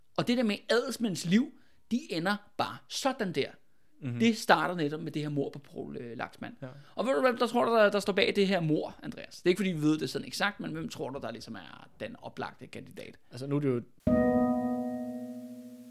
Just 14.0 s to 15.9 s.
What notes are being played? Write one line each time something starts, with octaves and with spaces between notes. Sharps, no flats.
A#3 B3 D#5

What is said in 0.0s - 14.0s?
Og det der med adelsmænds liv, de ender bare sådan der. Mm-hmm. Det starter netop med det her mor på Poul øh, Laksmand. Ja. Og ved du hvad, der tror du, der, der står bag det her mor, Andreas? Det er ikke fordi, vi ved det sådan eksakt, men hvem tror du, der ligesom er den oplagte kandidat? Altså nu er det jo